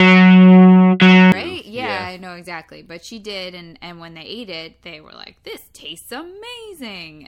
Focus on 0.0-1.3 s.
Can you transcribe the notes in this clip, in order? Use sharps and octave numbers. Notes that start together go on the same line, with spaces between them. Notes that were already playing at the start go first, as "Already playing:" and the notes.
Already playing: F#3
F#3